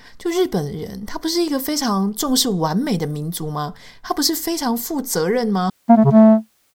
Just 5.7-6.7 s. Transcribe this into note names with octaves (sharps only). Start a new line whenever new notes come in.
A#3
A3
C#3
A3